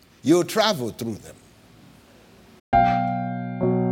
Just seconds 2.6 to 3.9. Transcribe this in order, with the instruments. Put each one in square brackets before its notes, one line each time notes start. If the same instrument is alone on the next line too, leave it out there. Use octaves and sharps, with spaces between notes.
[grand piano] B2 F#3 F5 G5
B2 F#3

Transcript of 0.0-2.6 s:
you travel through them.